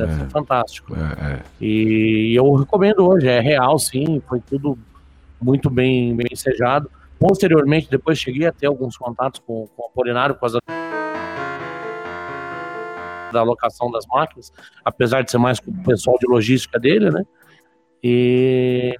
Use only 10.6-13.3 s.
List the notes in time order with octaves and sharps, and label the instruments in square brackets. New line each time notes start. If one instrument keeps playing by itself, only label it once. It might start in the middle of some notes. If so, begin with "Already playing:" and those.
[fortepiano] E3 [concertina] E4
[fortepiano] A3 [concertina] D#4
[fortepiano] F2 [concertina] E4
[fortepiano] C#3 [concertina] F4
[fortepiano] E3 [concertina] F4
[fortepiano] A3
F2
C#3
E3
A3
F2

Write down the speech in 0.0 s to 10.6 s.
Deve É. ser fantástico. É, é. E eu recomendo hoje, é real, sim, foi tudo muito bem, bem ensejado. Posteriormente, depois cheguei a ter alguns contatos com, com o Apolinário por causa